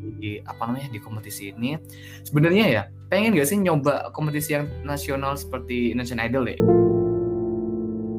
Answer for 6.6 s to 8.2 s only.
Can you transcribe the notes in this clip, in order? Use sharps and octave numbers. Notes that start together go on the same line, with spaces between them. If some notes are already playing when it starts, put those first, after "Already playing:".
Already playing: A#1 A2 F3 A4 A#4
F4
F4